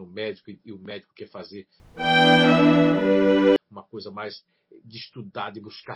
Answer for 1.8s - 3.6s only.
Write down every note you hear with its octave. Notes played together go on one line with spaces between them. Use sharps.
E3 B3 D4 G5
E5
G3 D4 B4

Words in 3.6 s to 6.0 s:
uma coisa mais de estudar, de buscar